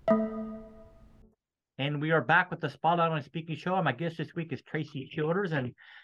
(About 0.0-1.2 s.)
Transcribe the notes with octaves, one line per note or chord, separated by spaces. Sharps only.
A3 E5